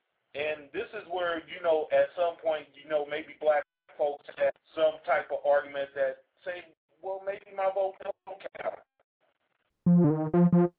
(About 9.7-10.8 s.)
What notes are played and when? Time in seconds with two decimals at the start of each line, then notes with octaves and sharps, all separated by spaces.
9.86 F3
10.04 D3
10.10 D#3
10.34 F3
10.53 F3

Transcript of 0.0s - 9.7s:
And this is where you know at some point you know maybe black folks have some type of argument that say, well maybe my vote don't count.